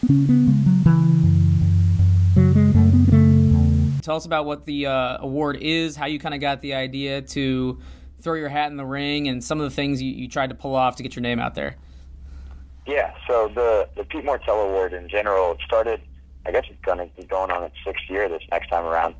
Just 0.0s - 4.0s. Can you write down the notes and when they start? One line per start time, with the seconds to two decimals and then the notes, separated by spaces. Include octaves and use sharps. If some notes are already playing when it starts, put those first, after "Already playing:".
0.03 B3
0.09 C#3 C#4
0.29 B3
0.47 C#3 G#3
0.66 F#3
0.86 C#3 E3
1.23 F#2
1.61 F#2
1.99 F#2
2.36 C#3 F#3
2.55 G#3
2.74 F#2 A3
2.93 B3
3.08 B3
3.12 C#3 A3
3.51 E2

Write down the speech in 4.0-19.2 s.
Tell us about what the uh, award is, how you kind of got the idea to throw your hat in the ring, and some of the things you, you tried to pull off to get your name out there. Yeah, so the the Pete Mortell Award in general it started. I guess it's going to be going on its sixth year this next time around.